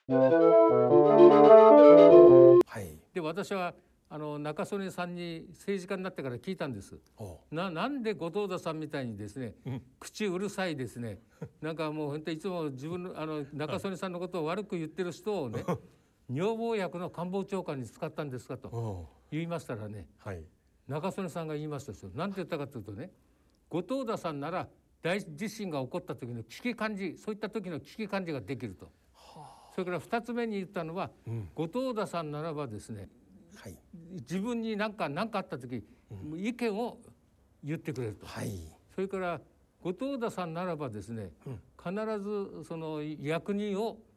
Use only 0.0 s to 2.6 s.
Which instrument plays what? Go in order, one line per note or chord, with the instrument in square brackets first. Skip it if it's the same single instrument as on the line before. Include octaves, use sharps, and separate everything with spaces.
[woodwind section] C3 [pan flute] B4
[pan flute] C5
[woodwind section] E3 [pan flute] B4
[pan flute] A4
[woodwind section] E4
B2
[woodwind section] D3 [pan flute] F4
[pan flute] G#4
[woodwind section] A3
[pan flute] F4
[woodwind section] D3 [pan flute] G#4
[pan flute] G#4
[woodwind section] A3
[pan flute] G#4
[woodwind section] D4
[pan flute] B4
A4
[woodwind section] E3
[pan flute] G#4
[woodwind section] D2 [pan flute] F4
[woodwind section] C3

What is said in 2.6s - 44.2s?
はい。で私はあの中曽根さんに政治家になってから聞いたんです。おななんで後藤田さんみたいにですね、口うるさいですね。なんかもう本当いつも自分のあの中曽根さんのことを悪く言ってる人をね女房役の官房長官に使ったんですかとお言いましたらねはい。中曽根さんが言いましたですよ何て言ったかというとね後藤田さんなら大地震が起こった時の危機感じそういった時の危機感じができると。それから2つ目に言ったのは、後藤田さんならばですねはい。自分に何か何かあった時、意見を言ってくれると。はい。それから後藤田さんならばですね、必ずその役人を